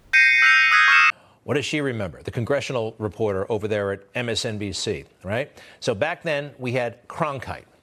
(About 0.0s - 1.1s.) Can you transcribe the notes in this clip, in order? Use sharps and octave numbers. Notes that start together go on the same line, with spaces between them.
G6 A#6 C7 C#7 D#7
E6 F#6 B6 C#7 F7
D#6 E6 F#6 G#6 B6
C#6 F6 C#7 E7